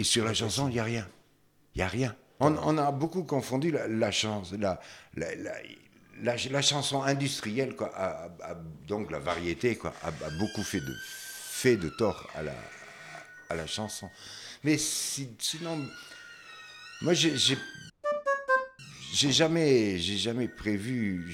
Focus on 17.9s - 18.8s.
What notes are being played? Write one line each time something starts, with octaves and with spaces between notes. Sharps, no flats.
D5
C#5
C5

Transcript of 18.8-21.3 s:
j'ai jamais, j'ai jamais prévu,